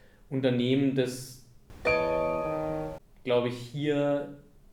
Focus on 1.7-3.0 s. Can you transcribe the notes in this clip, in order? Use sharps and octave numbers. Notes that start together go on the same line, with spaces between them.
E2 B4 C#5 D#5 A5 D7
D#3